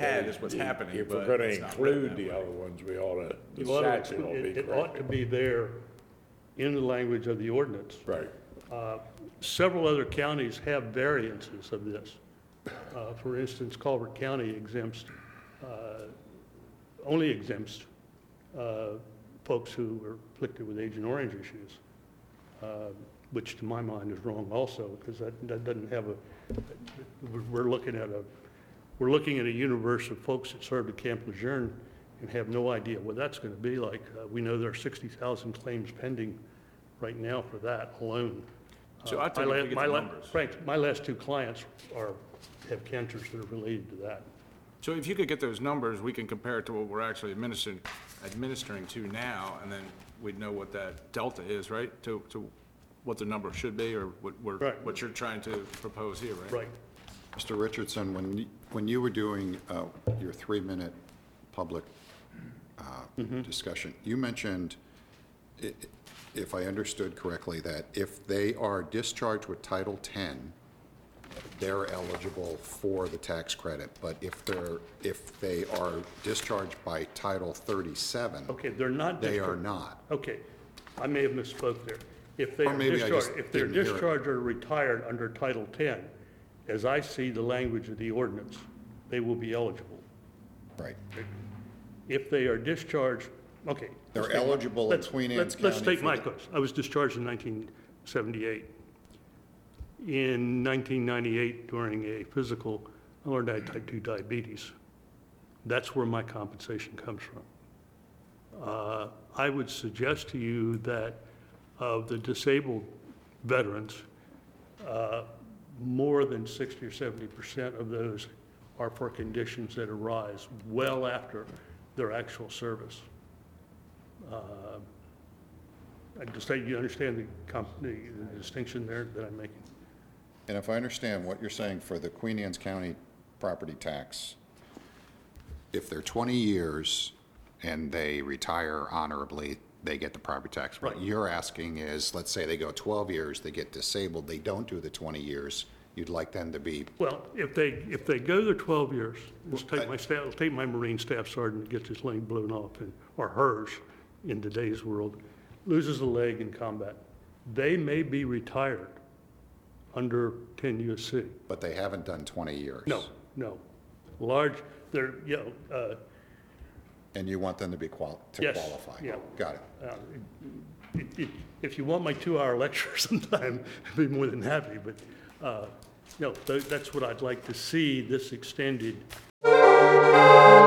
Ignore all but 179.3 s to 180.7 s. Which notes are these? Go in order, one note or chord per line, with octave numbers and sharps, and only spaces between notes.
D3 A#4
C5
G4 A#4
D3
A#4
D3 G#4 C5
G#3